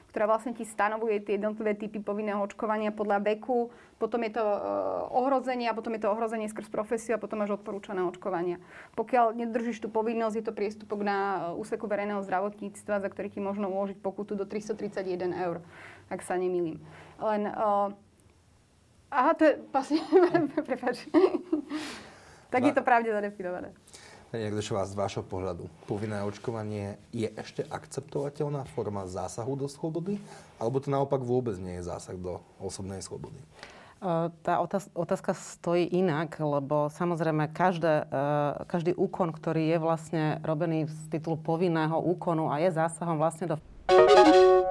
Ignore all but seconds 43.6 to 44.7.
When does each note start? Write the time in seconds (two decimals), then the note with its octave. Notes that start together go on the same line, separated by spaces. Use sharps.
43.89 F#4 C#5 F#5
43.98 A#4 D#5
44.07 G#4 C#5 F#5
44.16 F#4 D#5 G#5
44.24 D#4 C#5 F#5
44.32 F#4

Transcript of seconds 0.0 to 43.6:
ktorá vlastne ti stanovuje tie jednotlivé typy povinného očkovania podľa veku, potom je to e, ohrozenie a potom je to ohrozenie skrz profesiu a potom máš odporúčané očkovania. Pokiaľ nedržíš tú povinnosť, je to priestupok na e, úseku verejného zdravotníctva, za ktorý ti možno uložiť pokutu do 331 eur, ak sa nemýlim. Len uh, Aha, to je vlastne, prepáč. tak je to pravde zadefinované. Erdešová, z vášho pohľadu, povinné očkovanie je ešte akceptovateľná forma zásahu do slobody? Alebo to naopak vôbec nie je zásah do osobnej slobody? Tá otázka stojí inak, lebo samozrejme každé, každý úkon, ktorý je vlastne robený z titulu povinného úkonu a je zásahom vlastne do